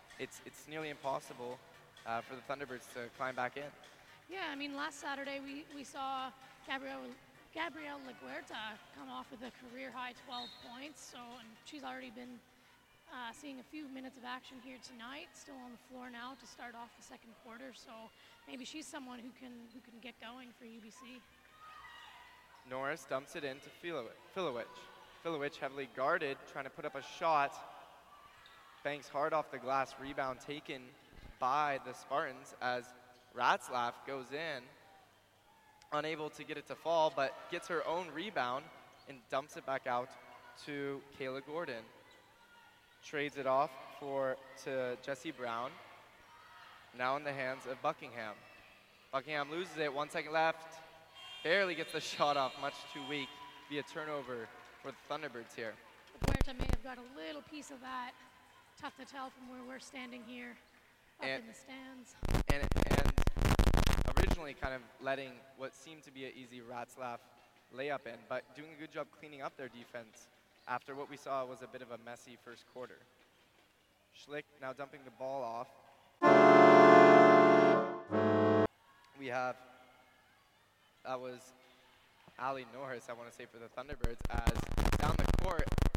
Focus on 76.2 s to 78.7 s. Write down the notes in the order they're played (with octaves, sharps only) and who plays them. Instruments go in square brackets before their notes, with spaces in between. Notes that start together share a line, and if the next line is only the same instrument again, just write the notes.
[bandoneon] C#3 F#3 A3 D4 F4
G#2 F#3 A3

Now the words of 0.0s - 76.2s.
it's, it's nearly impossible uh, for the Thunderbirds to climb back in. Yeah, I mean, last Saturday we, we saw Gabrielle, Gabrielle LaGuerta come off with a career high 12 points. So, and she's already been uh, seeing a few minutes of action here tonight, still on the floor now to start off the second quarter. So maybe she's someone who can who can get going for UBC. Norris dumps it into Filowich. Filowich heavily guarded, trying to put up a shot. Banks hard off the glass, rebound taken by the Spartans as Ratzlaff goes in, unable to get it to fall, but gets her own rebound and dumps it back out to Kayla Gordon trades it off for to Jesse Brown. Now in the hands of Buckingham. Buckingham loses it, one second left. Barely gets the shot off, much too weak. Be a turnover for the Thunderbirds here. LaGuerta may have got a little piece of that. Tough to tell from where we're standing here up and, in the stands. And, and originally kind of letting what seemed to be an easy Ratzlaff layup in, but doing a good job cleaning up their defense after what we saw was a bit of a messy first quarter. Schlick now dumping the ball off.